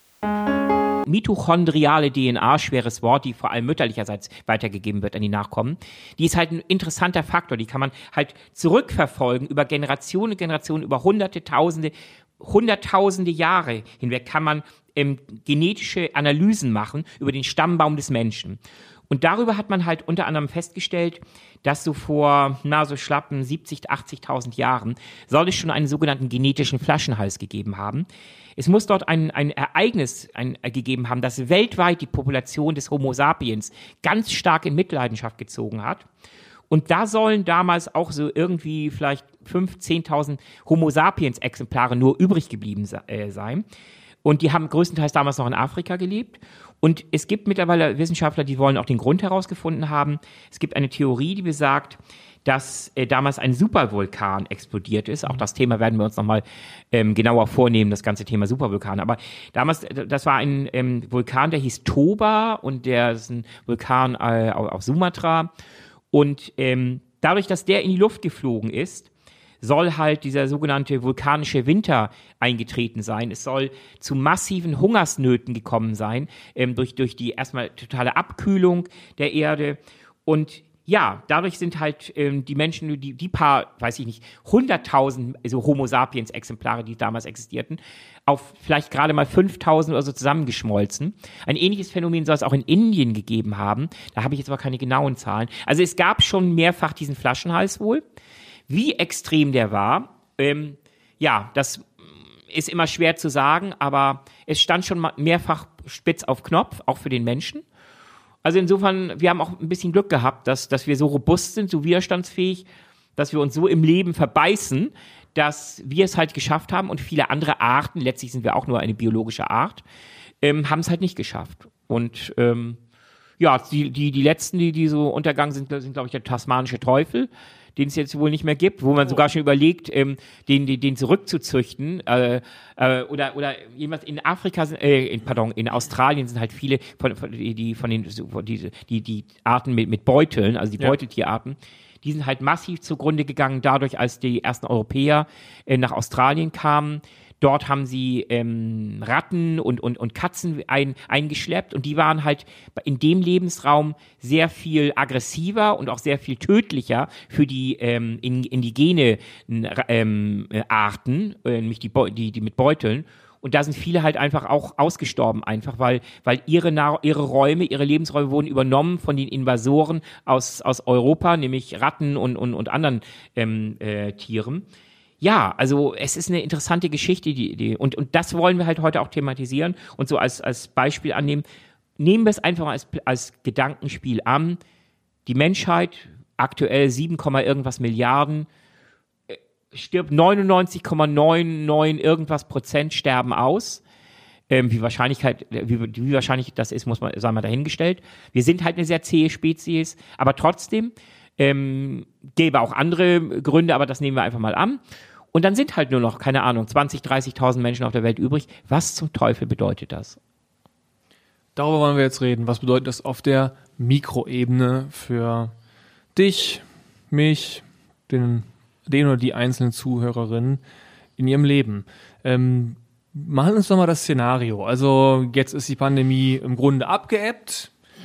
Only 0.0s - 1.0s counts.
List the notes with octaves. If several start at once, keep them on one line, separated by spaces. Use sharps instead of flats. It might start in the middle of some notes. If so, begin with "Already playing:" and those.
G#3
C#4
G#4